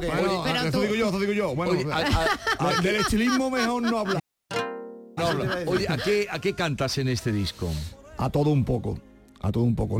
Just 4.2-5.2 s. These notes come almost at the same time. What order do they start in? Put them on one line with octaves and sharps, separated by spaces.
G3 A#3 F4 C4